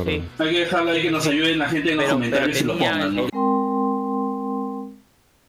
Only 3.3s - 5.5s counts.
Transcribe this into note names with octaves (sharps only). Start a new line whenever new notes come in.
G#3 C4 A#4 G5 C6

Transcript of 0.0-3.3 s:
Sí. Hay que dejarlo ahí que nos ayuden la gente en los pero, pero comentarios y lo tenía pongan, el, ¿ok?